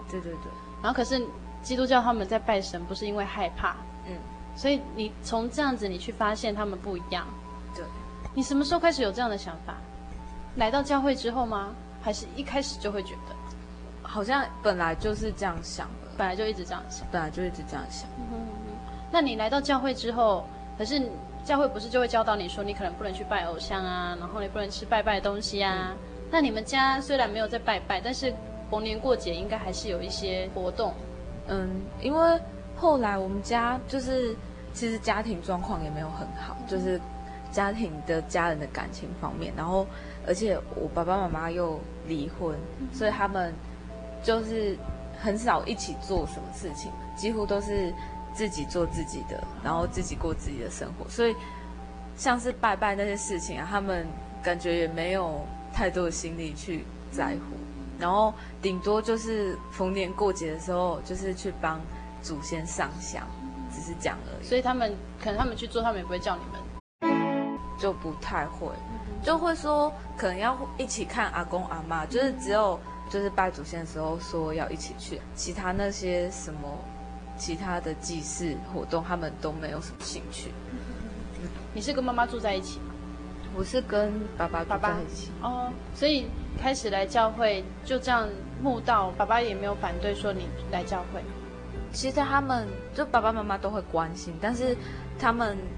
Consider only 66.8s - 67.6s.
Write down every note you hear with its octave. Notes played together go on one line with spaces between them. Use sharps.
E3 A3 C#4 E4